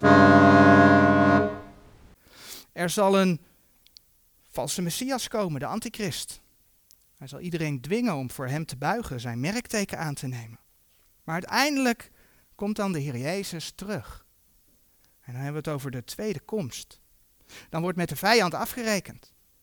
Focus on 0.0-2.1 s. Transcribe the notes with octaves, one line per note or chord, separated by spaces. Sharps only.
G2 C#3 G#3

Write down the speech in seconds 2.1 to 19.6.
Er zal een valse messias komen, de antichrist. Hij zal iedereen dwingen om voor hem te buigen, zijn merkteken aan te nemen. Maar uiteindelijk komt dan de Heer Jezus terug. En dan hebben we het over de tweede komst. Dan wordt met de vijand afgerekend.